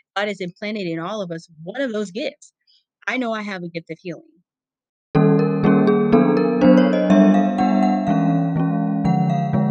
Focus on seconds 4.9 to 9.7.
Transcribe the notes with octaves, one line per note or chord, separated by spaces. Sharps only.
D#3 G3 A#3 C#4 A4
A#4
D#3 G3 A#3 C#4 G#4
G#4
F#3 B3 D4 A4
A#4
F#3 B3 D4 C5
C#5
D#5
G3 B3 D4 E5
F5
G3 B3 D4 F#5
F#5
E3 G#3 C#4 F5
E3 G#3 C#4
D3 F3 G#3 F#5
F5
D3 F3 G#3